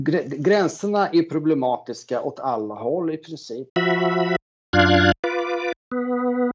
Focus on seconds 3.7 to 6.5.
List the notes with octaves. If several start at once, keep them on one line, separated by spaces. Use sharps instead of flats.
F3 F#4 E5 B5
F#2 D4 F4 F5 F#6 G#6
F4 B4 D6
B3